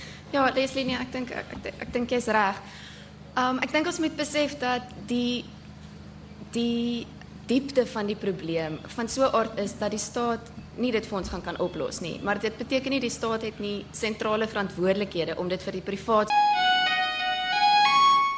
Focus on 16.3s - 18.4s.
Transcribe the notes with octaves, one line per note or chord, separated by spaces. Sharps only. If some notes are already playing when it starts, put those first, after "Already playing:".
Already playing: G#5
F#5
D#5
F#5
G#5
C#6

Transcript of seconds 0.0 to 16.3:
Ja, Leslie, nee, ek dink ek ek, ek dink jy's reg. Um ek dink ons moet besef dat die die diepte van die probleem van so 'n aard is dat die staat nie dit vir ons gaan kan oplos nie. Maar dit beteken nie die staat het nie sentrale verantwoordelikhede om dit vir die privaat